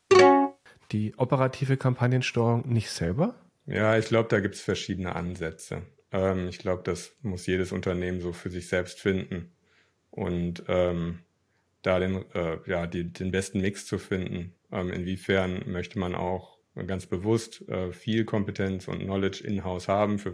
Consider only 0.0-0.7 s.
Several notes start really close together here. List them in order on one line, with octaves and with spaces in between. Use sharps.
G4 F#4 C#4